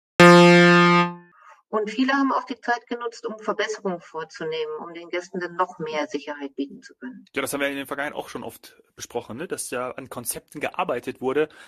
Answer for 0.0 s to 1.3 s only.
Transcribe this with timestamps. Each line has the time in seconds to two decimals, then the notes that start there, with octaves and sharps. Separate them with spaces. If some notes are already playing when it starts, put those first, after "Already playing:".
0.20 F3